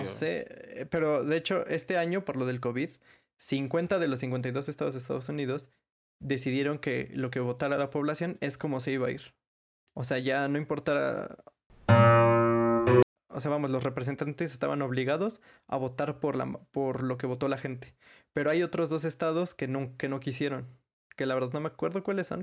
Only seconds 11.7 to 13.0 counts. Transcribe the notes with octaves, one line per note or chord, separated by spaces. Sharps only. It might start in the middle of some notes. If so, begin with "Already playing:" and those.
A#2
B2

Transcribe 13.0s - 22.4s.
O sea, vamos, los representantes estaban obligados a votar por, la, por lo que votó la gente. Pero hay otros dos estados que no, que no quisieron. Que la verdad no me acuerdo cuáles son.